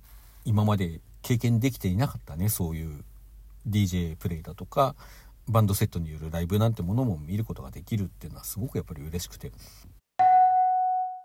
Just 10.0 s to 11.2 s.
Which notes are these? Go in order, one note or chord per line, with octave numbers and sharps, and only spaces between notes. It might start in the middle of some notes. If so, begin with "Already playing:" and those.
F#5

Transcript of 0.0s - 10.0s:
今まで経験できていなかったね、そういう DJ プレイだとか、バンドセットによるライブなんてものも見ることができるっていうのはすごくやっぱり嬉しくて、